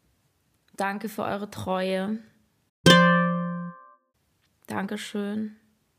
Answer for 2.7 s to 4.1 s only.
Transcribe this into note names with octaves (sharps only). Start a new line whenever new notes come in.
F3 C5 D5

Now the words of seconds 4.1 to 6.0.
Dankeschön.